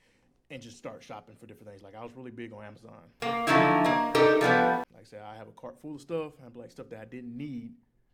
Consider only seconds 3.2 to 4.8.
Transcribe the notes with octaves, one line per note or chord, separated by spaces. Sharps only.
A#3
D3 F3 F#3 A3 D#4 E4
A#3 D#5
D4 D#4 G4 A4 A#4 D#5
F3 G3 B3 B4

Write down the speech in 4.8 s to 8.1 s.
Like I said, I have a cart full of stuff. I have like stuff that I didn't need,